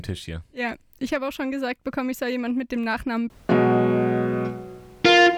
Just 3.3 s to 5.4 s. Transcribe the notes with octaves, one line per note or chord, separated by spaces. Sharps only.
B2 F#3 G#3
F4 A#4